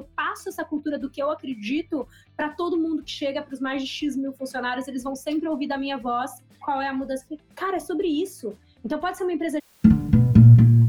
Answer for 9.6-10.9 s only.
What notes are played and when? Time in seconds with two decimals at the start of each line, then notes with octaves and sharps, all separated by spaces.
9.84 D#3
9.90 D3
10.13 B2
10.35 A#2
10.58 A#2